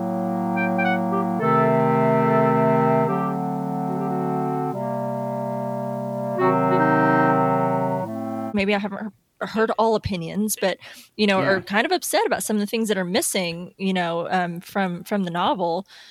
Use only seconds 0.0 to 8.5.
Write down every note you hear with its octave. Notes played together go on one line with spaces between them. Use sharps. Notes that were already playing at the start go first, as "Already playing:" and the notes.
Already playing: A2 F#3 A#3
G5
G5
F#5
G4
C3 D#3 A3 C4 A4
A4
D3 F#3 A3 C4 G4
F#4
G4
F#4
C3 G3 A#3
C3 D#3 F#3 C4 F#4
F#4
D#4
A2 A3 C4